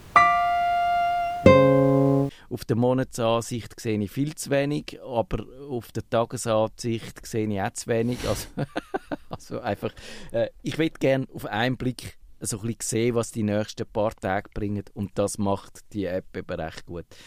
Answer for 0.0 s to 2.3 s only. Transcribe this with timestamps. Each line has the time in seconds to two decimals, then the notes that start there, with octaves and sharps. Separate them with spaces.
0.16 F5 D6 B6
1.46 C#3 C5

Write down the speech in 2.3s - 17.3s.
Auf der Monatsansicht sehe ich viel zu wenig, aber auf der Tagesansicht sehe ich auch zu wenig. Also, also einfach, äh, ich würde gerne auf einen Blick so ein bisschen sehen, was die nächsten paar Tage bringen und das macht die App eben recht gut.